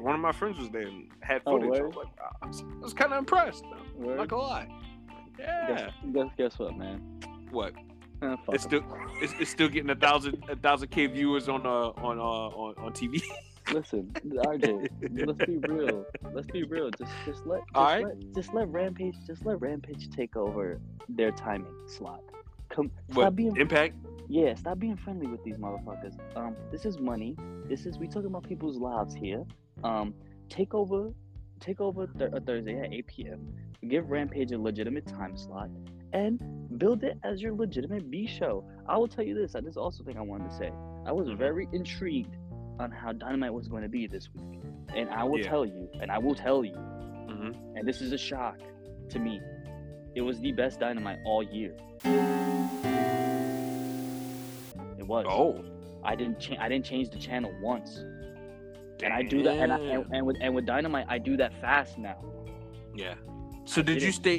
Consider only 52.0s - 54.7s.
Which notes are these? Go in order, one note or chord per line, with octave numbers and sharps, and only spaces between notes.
F#3 C4 C#4 G#4 A5
B2 C4 E4 F#4 G4 A4